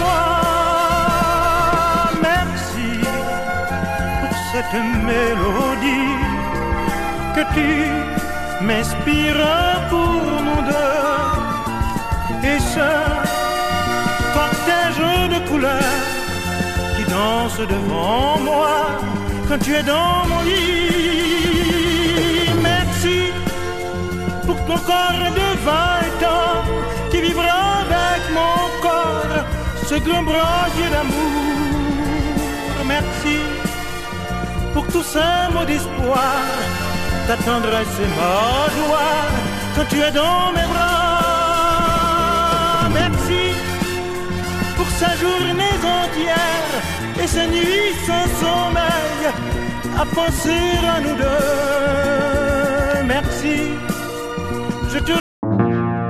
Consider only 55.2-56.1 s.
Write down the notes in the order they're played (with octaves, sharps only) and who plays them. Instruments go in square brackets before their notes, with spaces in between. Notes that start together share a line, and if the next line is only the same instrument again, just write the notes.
[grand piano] A2
G2
[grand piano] F2 [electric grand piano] A#2